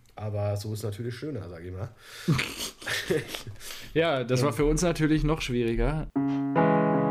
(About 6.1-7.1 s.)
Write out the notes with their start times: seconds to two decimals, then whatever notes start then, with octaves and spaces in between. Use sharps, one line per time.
6.16 C#3
6.56 E3 G#3 C#4
6.94 C#3